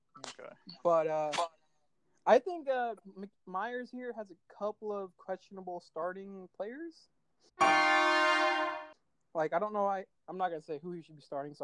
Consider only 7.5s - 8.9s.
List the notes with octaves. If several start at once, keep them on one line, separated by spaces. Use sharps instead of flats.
D#4 F4 G5 C#6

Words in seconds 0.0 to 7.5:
Okay. But uh, I think uh, Myers here has a couple of questionable starting players.